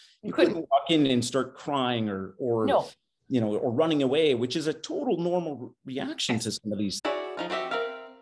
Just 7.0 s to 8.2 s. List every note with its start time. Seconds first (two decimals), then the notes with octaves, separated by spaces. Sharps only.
7.05 E4 F#4 G#4 C#5 D5
7.37 F3 D#4 F4
7.50 C4 F#4 G4 E5
7.71 C4 A#4 E5 F5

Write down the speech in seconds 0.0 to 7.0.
You, you couldn't. couldn't walk in and start crying or or no you know, or running away, which is a total normal reaction to some of these